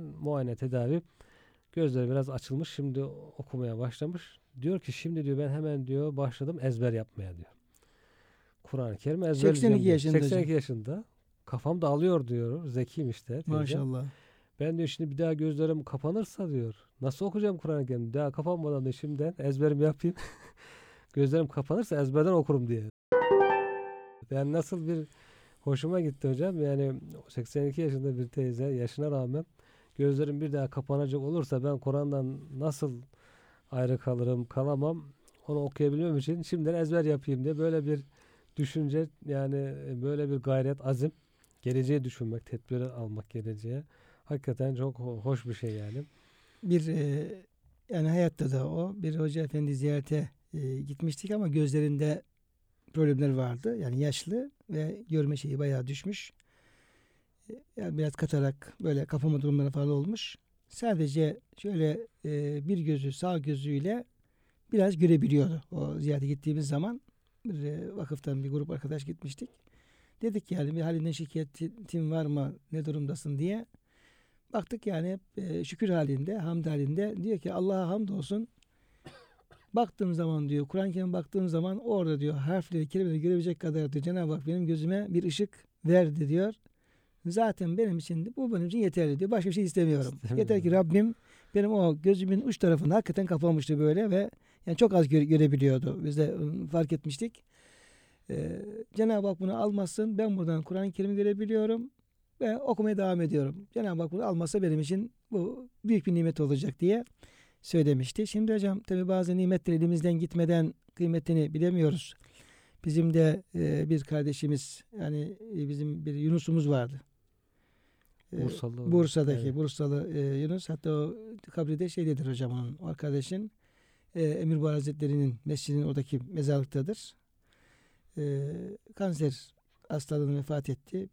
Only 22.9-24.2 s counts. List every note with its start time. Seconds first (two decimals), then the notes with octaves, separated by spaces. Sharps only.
23.12 B4
23.22 A#5
23.31 G4
23.40 G5
23.50 A5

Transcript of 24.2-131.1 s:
Yani nasıl bir hoşuma gitti hocam. Yani 82 yaşında bir teyze yaşına rağmen gözlerim bir daha kapanacak olursa ben Kur'an'dan nasıl ayrı kalırım, kalamam. Onu okuyabilmem için şimdiden ezber yapayım diye böyle bir düşünce yani böyle bir gayret, azim geleceği düşünmek, tedbiri almak geleceğe. Hakikaten çok ho- hoş bir şey yani. Bir e, yani hayatta da o bir hoca efendi ziyarete e, gitmiştik ama gözlerinde problemler vardı. Yani yaşlı ve görme şeyi bayağı düşmüş. E, Yani biraz katarak böyle kafama durumları falan olmuş. Sadece şöyle e, bir gözü sağ gözüyle biraz görebiliyordu. O ziyarete gittiğimiz zaman bir e, vakıftan bir grup arkadaş gitmiştik. Dedik yani bir halinden şikayetin var mı ne durumdasın diye. Baktık yani e, şükür halinde, hamd halinde. Diyor ki Allah'a hamdolsun. Baktığım zaman diyor, Kur'an-ı Kerim'e baktığım zaman orada diyor harfleri, kelimeleri görebilecek kadar diyor Cenab-ı Hak benim gözüme bir ışık verdi diyor. Zaten benim için bu benim için yeterli diyor. Başka bir şey istemiyorum. İstemiyorum. Yeter ki Rabbim benim o gözümün uç tarafını hakikaten kapamıştı böyle ve yani çok az göre- görebiliyordu. Biz de fark etmiştik. Ee, Cenab-ı Hak bunu almasın. Ben buradan Kur'an-ı Kerim'i görebiliyorum ve okumaya devam ediyorum. Cenab-ı Hak bunu almasa benim için bu büyük bir nimet olacak diye söylemişti. Şimdi hocam tabi bazı nimetler elimizden gitmeden kıymetini bilemiyoruz. Bizim de e, bir kardeşimiz yani bizim bir Yunus'umuz vardı. E, Bursalı. Bursa'daki Evet. Bursalı e, Yunus hatta o kabri de şeydedir hocam onun o arkadaşın e, Emir Bahar Hazretleri'nin mescidinin oradaki mezarlıktadır. E, kanser hastalığını vefat etti.